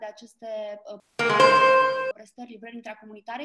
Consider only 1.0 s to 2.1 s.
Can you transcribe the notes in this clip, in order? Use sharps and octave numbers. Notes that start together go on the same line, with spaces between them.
A#3
G#3
C5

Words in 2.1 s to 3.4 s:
prestări livrări intracomunitare